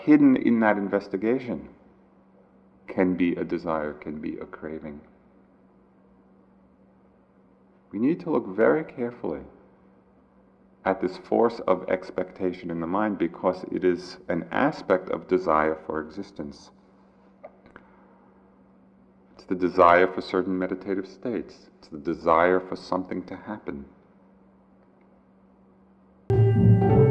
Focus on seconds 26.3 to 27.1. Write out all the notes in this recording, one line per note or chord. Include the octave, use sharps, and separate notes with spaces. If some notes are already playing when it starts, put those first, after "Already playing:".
Already playing: A2 G4
A2 F#3 A#3
G4
C3 G3 C4 A4